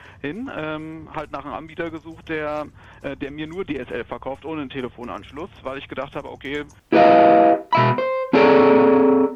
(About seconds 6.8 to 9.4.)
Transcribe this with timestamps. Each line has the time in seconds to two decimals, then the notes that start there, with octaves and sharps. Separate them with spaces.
6.92 E4 G4 B4 C#5 D#5 F5
7.73 B2 E5 B5
7.98 C5
8.33 C4 G#4 A4 C#5 D5 A#5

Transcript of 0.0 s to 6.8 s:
hin. Ähm, halt nach einem Anbieter gesucht, der, äh, der mir nur DSL verkauft, ohne einen Telefonanschluss, weil ich gedacht habe, okay,